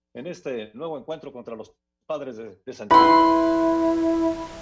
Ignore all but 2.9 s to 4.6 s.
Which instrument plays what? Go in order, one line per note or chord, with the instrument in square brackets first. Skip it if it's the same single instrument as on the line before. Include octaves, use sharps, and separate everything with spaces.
[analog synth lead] E4 [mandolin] B4 C6 [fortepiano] B5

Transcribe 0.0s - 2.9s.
en este nuevo encuentro contra los padres de San